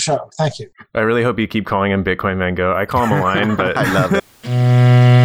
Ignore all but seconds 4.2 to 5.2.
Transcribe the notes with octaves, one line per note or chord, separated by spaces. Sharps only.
B2